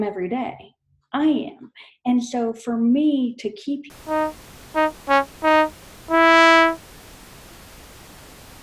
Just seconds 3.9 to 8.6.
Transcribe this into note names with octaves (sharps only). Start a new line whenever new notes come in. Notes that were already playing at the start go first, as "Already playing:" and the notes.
D#4
D#4
C#4
D#4
E4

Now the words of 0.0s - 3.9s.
every day. I am. And so for me to keep